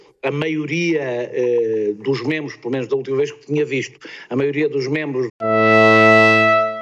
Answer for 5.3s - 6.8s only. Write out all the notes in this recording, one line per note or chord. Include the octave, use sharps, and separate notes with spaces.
A2 E5